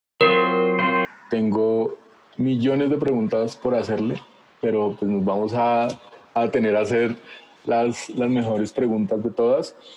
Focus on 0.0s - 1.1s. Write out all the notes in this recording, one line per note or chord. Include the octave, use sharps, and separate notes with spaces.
F#3 C4 F4 A#4 C5
F#3 C4 F4 C5